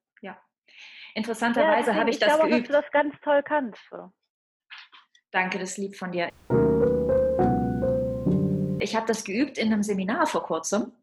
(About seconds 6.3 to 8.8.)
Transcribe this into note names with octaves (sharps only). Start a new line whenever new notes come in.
D#2 D#3 F#3 A3 C#4 A#4
B4
C5
C#2 B2 F#3 B3 F#5
C5
F#2 D3 G3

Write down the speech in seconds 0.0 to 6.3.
ja. Interessanterweise Ja, habe ich deswegen, das glaube geübt. dass du das ganz toll kannst. So. Danke, das ist lieb von dir.